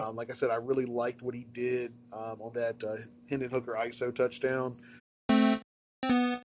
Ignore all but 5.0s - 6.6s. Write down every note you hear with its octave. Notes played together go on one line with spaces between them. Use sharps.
A3 C4
C4
B3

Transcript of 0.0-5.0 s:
Um, like I said, I really liked what he did um, on that uh, Hendon Hooker ISO touchdown